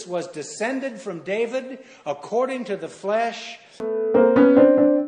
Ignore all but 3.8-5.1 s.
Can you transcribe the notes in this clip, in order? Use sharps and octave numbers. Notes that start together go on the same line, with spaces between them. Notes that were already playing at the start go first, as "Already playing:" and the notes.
Already playing: A3 B3
A#3 C4
B3 C#4
C4 D4
C4 D4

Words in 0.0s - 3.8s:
was descended from David according to the flesh,